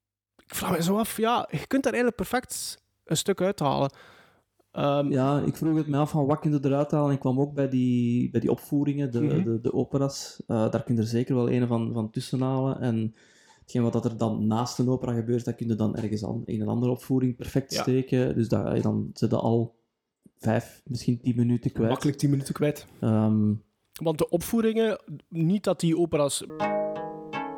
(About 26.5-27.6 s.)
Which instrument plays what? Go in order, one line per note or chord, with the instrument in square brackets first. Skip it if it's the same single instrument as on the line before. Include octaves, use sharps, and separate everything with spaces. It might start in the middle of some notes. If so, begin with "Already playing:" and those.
Already playing: [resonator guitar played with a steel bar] D#3
[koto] G#3 D#4 F#4
E3
A3 C#4 E4 A4